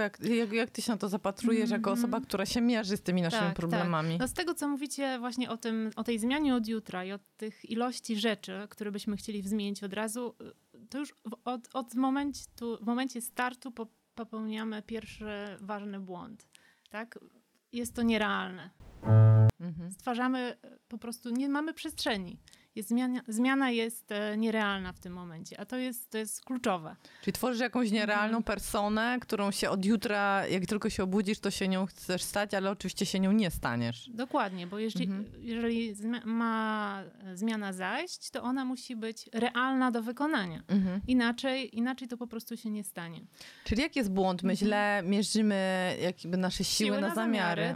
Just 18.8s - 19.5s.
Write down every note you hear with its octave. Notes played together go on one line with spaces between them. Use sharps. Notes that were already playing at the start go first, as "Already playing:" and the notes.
A2